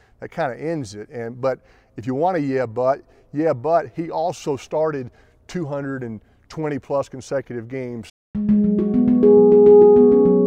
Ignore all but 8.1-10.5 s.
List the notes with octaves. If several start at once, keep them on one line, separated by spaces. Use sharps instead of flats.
G#3
G#3
F#3
F#4
B3
B3
G#4
F#3
G#4
G#4
F#4
B3
C#4
F#3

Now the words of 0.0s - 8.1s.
that kind of ends it. And but if you want a yeah but, yeah but he also started 220 plus consecutive games.